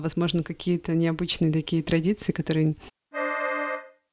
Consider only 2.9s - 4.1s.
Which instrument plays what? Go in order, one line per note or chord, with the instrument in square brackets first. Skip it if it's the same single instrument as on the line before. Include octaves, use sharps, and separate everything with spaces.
[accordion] D4 C5 D#5